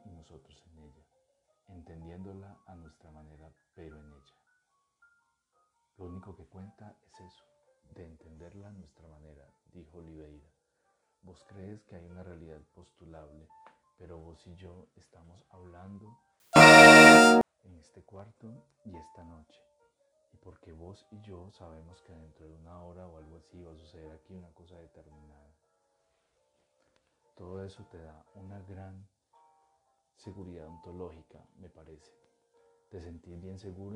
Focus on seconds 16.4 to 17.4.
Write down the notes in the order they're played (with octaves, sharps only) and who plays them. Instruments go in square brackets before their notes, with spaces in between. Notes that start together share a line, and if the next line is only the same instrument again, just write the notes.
[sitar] D#2 [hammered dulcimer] F#3 A#3 D#4 [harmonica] F5 [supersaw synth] A#6 D7 E7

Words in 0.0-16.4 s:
y nosotros en ella, entendiéndola a nuestra manera, pero en ella. Lo único que cuenta es eso, de entenderla a nuestra manera, dijo Oliveira. Vos crees que hay una realidad postulable, pero vos y yo estamos hablando